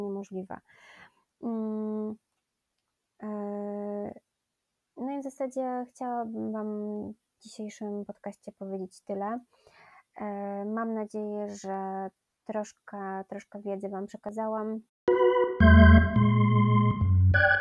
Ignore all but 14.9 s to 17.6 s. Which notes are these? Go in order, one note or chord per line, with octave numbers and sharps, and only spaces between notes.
F#4 B4 B5
E2 G3 A3 E5 C6 G6
A#2 G#3 C6
F#2
D5 G5 F#6 G#6